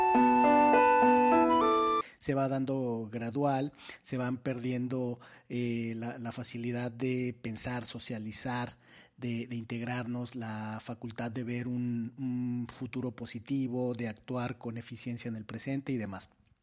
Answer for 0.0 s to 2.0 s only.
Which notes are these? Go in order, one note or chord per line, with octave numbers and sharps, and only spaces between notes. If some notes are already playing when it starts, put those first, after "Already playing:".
Already playing: F#4 A5
B3
D4
B4
B3
E4
B5
A4 D6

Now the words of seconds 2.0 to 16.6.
se va dando gradual, se van perdiendo eh, la, facilidad de pensar, socializar, de, integrarnos, la facultad de ver un, futuro positivo, de actuar con eficiencia en el presente y demás.